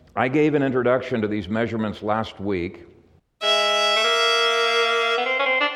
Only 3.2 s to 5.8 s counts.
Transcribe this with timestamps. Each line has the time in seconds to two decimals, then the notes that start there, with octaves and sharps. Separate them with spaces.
3.42 G#3 E5
3.96 A3
4.04 A#3
5.18 B3
5.26 C4
5.40 C#4
5.46 C4
5.61 D4